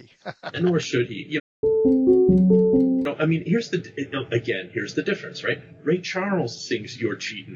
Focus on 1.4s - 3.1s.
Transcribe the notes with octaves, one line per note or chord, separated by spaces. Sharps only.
A4
C4
F#4
F#3
A4
C4